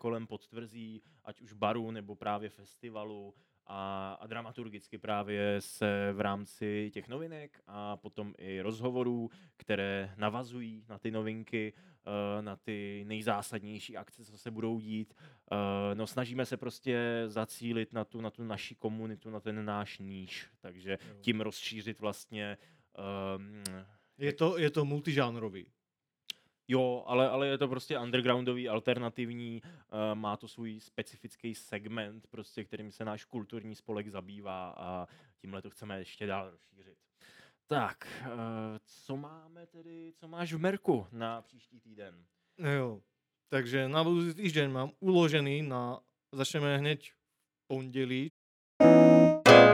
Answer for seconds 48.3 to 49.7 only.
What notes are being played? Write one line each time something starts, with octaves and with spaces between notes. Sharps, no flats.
E3 B3 C#4 D#4
A#2 G#3 B3 C4 F4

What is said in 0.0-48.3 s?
kolem podtvrzí, ať už baru nebo právě festivalu a, a dramaturgicky právě se v rámci těch novinek a potom i rozhovorů, které navazují na ty novinky, eh, na ty nejzásadnější akce, co se budou dít. Eh, no snažíme se prostě zacílit na tu, na tu naši komunitu, na ten náš níž, takže tím rozšířit vlastně um, je to, je to multižánrový. Jo, ale, ale je to prostě undergroundový, alternativní, uh, má to svůj specifický segment, prostě, kterým se náš kulturní spolek zabývá a tímhle to chceme ještě dál rozšířit. Tak, uh, co máme tedy, co máš v Merku na příští týden? Jo, takže na budoucí týden mám uložený na, začneme hned v pondělí,